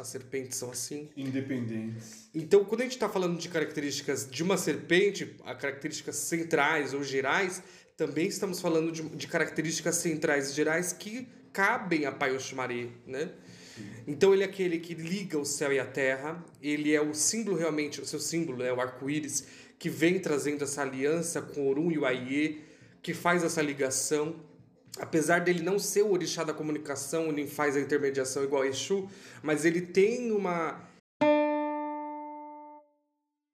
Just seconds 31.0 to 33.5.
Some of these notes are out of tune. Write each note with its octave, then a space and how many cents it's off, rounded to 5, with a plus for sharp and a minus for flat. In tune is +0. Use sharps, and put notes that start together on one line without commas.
D4 +25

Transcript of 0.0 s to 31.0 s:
As serpentes são assim. Independentes. Então, quando a gente está falando de características de uma serpente, a características centrais ou gerais, também estamos falando de, de características centrais e gerais que cabem a Paioshimari, né? Então ele é aquele que liga o céu e a terra, ele é o símbolo realmente, o seu símbolo é o arco-íris, que vem trazendo essa aliança com o Orum e o Aie, que faz essa ligação. Apesar dele não ser o orixá da comunicação, nem faz a intermediação igual a Exu, mas ele tem uma...